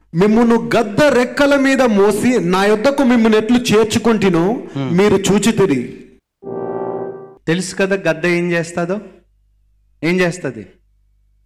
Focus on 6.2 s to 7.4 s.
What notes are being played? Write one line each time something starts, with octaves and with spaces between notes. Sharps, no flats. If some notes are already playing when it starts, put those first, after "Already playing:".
A#1 B2 D#3 G4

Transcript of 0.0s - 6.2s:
మిమ్మును గద్ద రెక్కల మీద మోసి నా యొద్దకు మిమ్మల్ని ఎట్లు చేర్చుకుంటునో మీరు చూచితిరి.